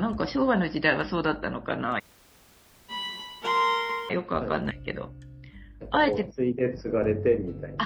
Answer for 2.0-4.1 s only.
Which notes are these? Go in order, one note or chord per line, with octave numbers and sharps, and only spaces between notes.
B5
A#4 C6